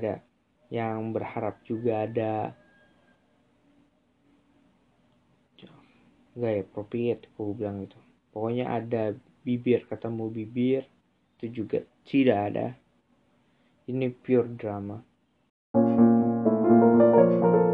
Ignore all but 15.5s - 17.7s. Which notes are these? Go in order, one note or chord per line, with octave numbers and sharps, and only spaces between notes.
A#2 C#4
A#2
A#2
A3 E4
F4
A#2
A#4
A#2
D5
A#4
F3 C#5
F3 A#4
A4